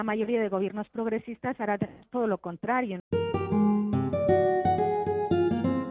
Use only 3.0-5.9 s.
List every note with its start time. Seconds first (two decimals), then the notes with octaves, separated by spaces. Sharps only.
3.13 A#4
3.34 G4
3.52 G#3
3.93 C3
4.13 D5
4.29 F#4
4.65 F#5
4.78 G#4
5.06 G#4
5.31 F4
5.51 A#3
5.64 C4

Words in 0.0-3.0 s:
mayoría de gobiernos progresistas ahora todo lo contrario,